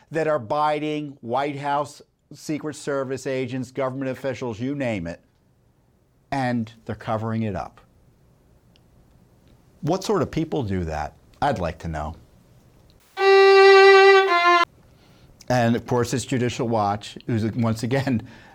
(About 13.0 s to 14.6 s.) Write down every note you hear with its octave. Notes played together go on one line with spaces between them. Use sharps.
G4
F4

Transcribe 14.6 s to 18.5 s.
And of course, it's Judicial Watch, who's once again